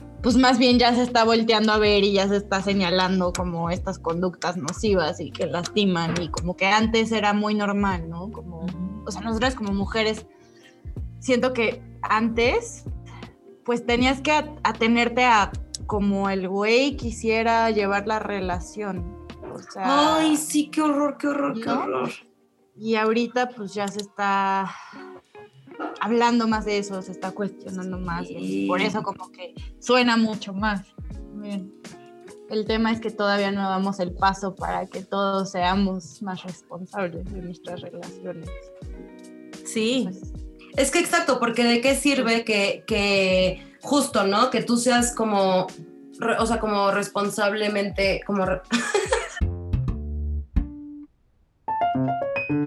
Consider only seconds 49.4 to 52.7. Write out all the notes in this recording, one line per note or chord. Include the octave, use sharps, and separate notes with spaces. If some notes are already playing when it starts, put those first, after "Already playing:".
F2
C3
D2
D4
A5
F5
C3
F5
C#5
D#7
D3